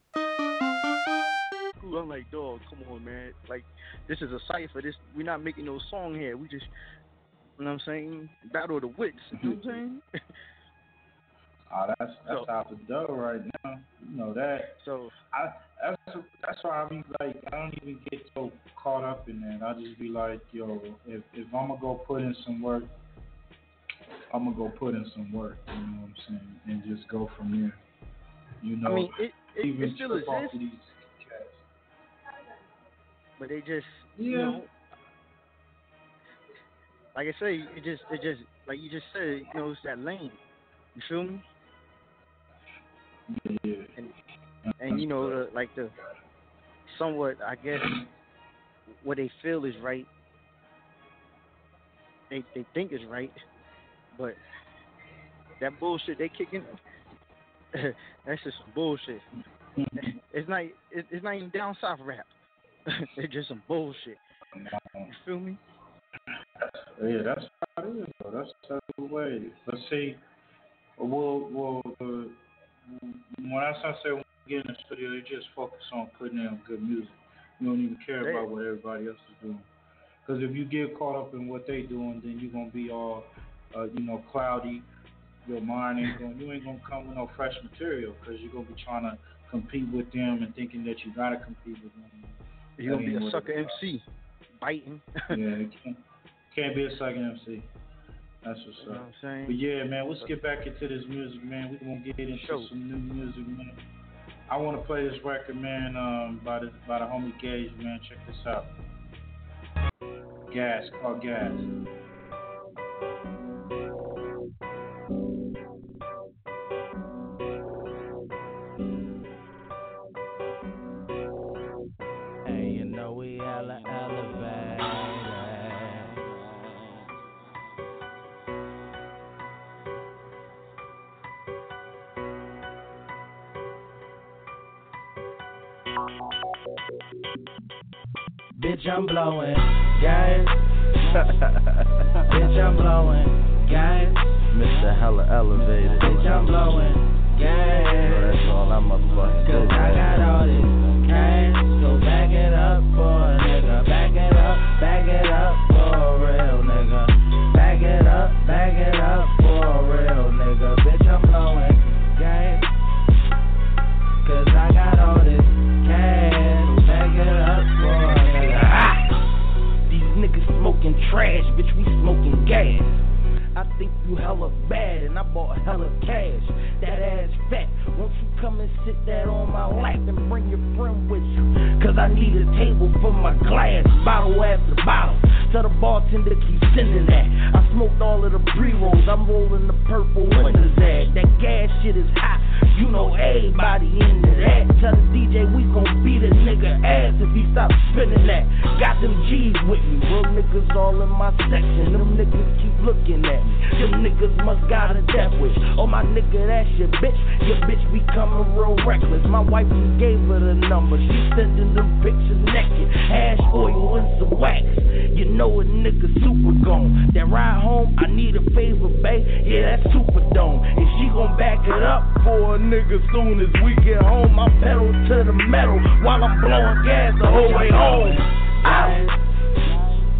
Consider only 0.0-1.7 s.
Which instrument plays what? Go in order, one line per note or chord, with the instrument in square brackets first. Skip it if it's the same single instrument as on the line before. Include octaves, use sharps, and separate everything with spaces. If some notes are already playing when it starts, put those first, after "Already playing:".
[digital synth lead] D#4 [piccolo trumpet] D#5
[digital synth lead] D4
[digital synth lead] C4 [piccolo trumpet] F5
[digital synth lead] D4
[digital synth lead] D#4 [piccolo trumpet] G5
[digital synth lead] G4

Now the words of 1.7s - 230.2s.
school. I'm like, dog, come on, man. Like, this is a cipher. This we're not making no song here. We just, you know what I'm saying? Battle of the wits. You know what I'm mm-hmm. saying? Oh, that's that's out the door right now. You know that. So I that's that's why I be like I don't even get so caught up in that. I just be like, yo, if if I'm gonna go put in some work, I'm gonna go put in some work. You know what I'm saying, and just go from there. You know, I mean, it it, even it still exists, these cats. but they just, you know, like I say, it just, it just, like you just said, you know, it's that lane. You feel me? Yeah. And and you know, the, like the somewhat, I guess, what they feel is right. They they think is right, but that bullshit they kicking, that's just some bullshit. It's not it, it's not even down south rap. it's just some bullshit. You feel me? Yeah, that's how it is. Though. That's way. But see, well, well, uh, when I say when you get in the studio, they just focus on putting out good music. You don't even care about what everybody else is doing. Because if you get caught up in what they doing, then you're gonna be all, uh, you know, cloudy. Your mind ain't going. You ain't gonna come with no fresh material because you're gonna be trying to compete with them and thinking that you gotta compete with them. You're gonna be a sucker MC, biting. yeah, it can't, can't be a second MC. That's what's You know up. what I'm saying? But yeah, man, let's get back into this music, man. We're gonna get into some new music, man. I want to play this record, man, um, by the by the homie Gage, man. Check this out. Gas, called Gas. Bitch, I'm blowing gas. Bitch, I'm blowing gas. Mr. Hella Elevated. Bitch, I'm blowing gas. That's all I'm motherfucking Cause I got all this cash. So back it up for a nigga. Back it up, back it up hella bad and I bought hella cash. That ass fat. Won't you come and sit that on my lap and bring your friend with you? Cause I need a table for my glass, bottle after bottle. Tell the bartender keep sending that. I smoked all of the pre rolls, I'm rolling the purple windows at. That gas shit is hot, you know everybody into that. Tell the DJ we gon' beat a nigga ass if he stop spinning that. Got them G's with me, niggas all in my section. Them niggas keep looking at me. Them niggas must got a death wish. Oh my nigga, that's your bitch. Your bitch becoming real reckless. My wife just gave her the number. She sending them pictures naked. Ash oil and some wax. You know a nigga super gone. That ride home, I need a favor, babe. Yeah, that's super dome. And she gon' back it up for a nigga soon as we get home, I pedal to the metal while I'm blowing gas the whole way home. Out.